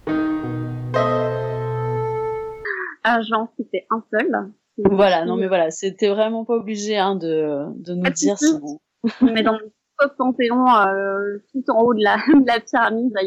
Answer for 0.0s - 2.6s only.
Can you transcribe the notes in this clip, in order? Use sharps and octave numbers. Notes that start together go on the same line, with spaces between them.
D#3 D#4
B2
A4 C5 D#5 E5